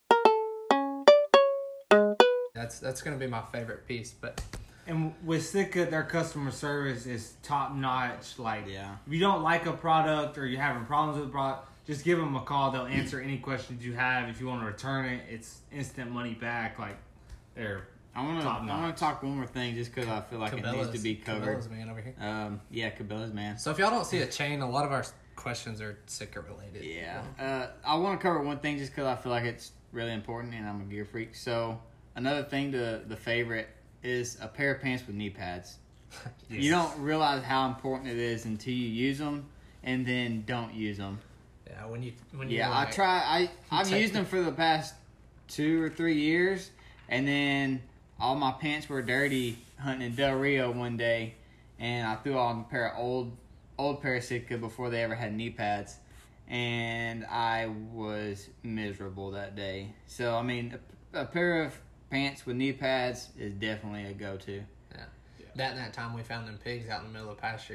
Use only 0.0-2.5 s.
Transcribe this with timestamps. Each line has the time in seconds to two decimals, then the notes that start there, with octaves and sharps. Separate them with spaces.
0.11 A#4
0.25 A4
0.71 C#4
1.08 D5
1.34 C#5
1.91 G#3
2.20 B4